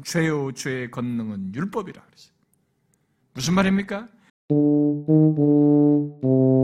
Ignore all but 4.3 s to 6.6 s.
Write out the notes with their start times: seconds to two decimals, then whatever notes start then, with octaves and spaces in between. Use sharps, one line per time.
4.51 D3
5.08 D#3
5.38 D3
6.23 C3